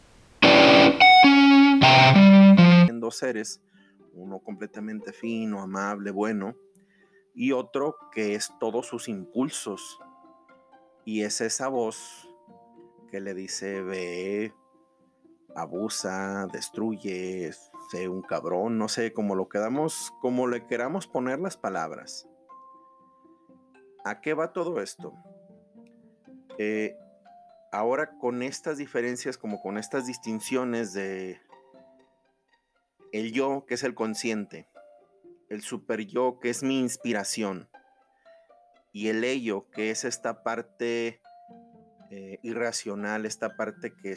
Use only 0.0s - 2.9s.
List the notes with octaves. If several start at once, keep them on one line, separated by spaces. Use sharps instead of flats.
C#4 D4 E4 G4 B4 D5
F#5
C#4
C3 E5 G5 A#5
G3
F3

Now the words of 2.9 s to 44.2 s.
en dos seres, uno completamente fino, amable, bueno, y otro que es todos sus impulsos, y es esa voz que le dice ve, abusa, destruye, sé un cabrón, no sé, como lo quedamos, como le queramos poner las palabras. ¿A qué va todo esto? Eh, ahora con estas diferencias, como con estas distinciones de el yo, que es el consciente, el super yo, que es mi inspiración, y el ello, que es esta parte eh, irracional, esta parte que